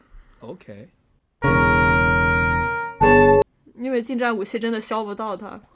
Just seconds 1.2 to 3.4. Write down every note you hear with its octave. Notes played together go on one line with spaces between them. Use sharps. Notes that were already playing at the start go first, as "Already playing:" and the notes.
E1 C#3 C#4 A#4
G1 B3 G#4 C#5 A5